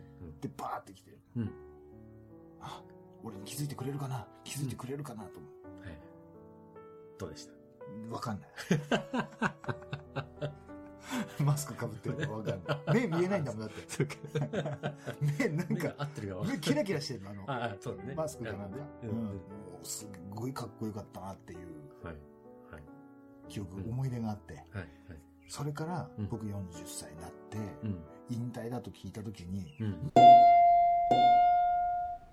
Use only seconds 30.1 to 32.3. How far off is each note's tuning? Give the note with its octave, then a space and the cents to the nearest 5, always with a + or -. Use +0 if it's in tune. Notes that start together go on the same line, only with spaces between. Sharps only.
F5 -5
F5 +25